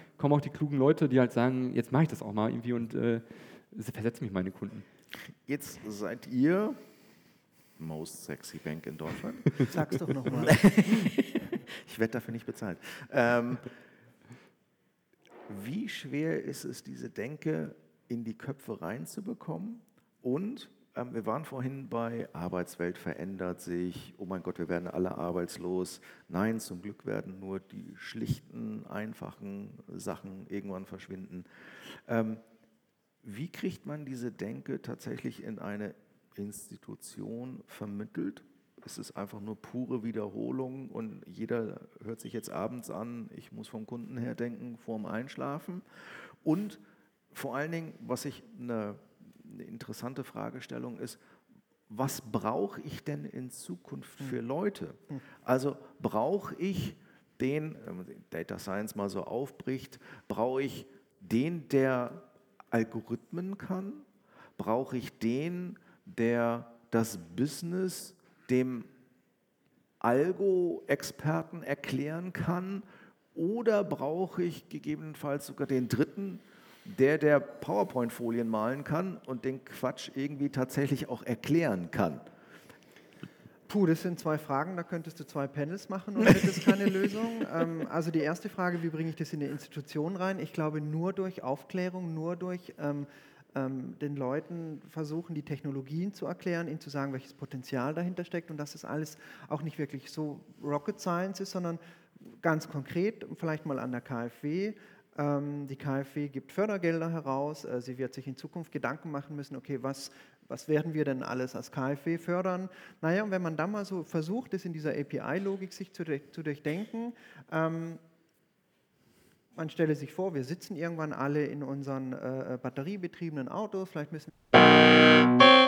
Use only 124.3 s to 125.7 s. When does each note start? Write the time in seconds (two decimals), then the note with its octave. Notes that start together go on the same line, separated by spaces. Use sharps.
124.54 B1 B2 D#3
125.40 C4 C#5